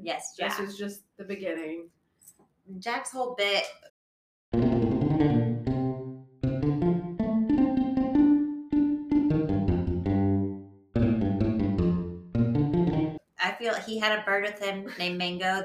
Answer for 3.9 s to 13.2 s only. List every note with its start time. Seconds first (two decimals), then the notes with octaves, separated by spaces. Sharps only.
4.54 A#2
4.62 C3
4.72 A#2
4.82 A2
4.91 C3
5.01 D3
5.10 D#3
5.20 D3
5.30 A#2
5.67 C3
6.43 C3
6.63 D3
6.82 F3
7.19 A3
7.49 D4
7.58 C4
7.77 C4
7.97 C4
8.15 D4
8.72 D4
9.11 D4
9.30 D#3
9.49 G2
9.68 F2
9.87 F2
10.06 G2
10.96 A#2
11.02 A2
11.21 G2
11.40 A2
11.59 G2
11.78 F2
12.35 A#2
12.55 D3
12.73 F3
12.87 D3
12.93 D#3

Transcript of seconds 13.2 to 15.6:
I feel he had a bird with him named Mango.